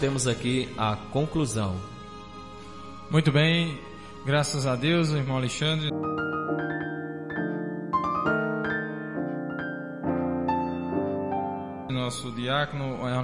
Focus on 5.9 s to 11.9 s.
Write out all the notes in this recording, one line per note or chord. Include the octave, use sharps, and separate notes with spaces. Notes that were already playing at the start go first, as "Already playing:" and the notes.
Already playing: G2 D#3 A#3 D#4
D#6
F6
D#6
D#3 A#3 D4 F4
G6
A6
G6
A6
D3 F3 A3 D#4 G6
C6
D6
D#6
D#3 A3 D#4 F6
G6
A6
D3 F3 C4 F4
F6
G6
F2 D3 F3 C4
A5
G2 D3 G3 C4
G5
F5